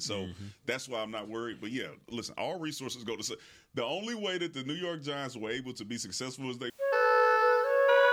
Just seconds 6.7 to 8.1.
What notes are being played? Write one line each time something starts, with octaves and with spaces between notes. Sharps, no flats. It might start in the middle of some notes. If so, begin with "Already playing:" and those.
C#5
A4 B4
B4
C#5
B4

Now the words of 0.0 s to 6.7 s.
So mm-hmm. that's why I'm not worried. But yeah, listen, all resources go to. The only way that the New York Giants were able to be successful as they